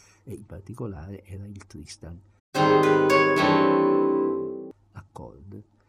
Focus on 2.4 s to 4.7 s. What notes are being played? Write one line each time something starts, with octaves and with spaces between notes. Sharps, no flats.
G#2 D#3 G3 C4 C5
B4
C#5
G2 E3 A3 C4